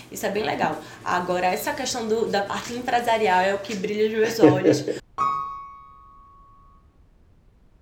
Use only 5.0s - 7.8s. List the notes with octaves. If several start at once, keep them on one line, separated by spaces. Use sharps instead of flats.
C#6 D#6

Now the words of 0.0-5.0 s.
Isso é bem legal. Agora, essa questão do- da parte empresarial é o que brilha os meus olhos,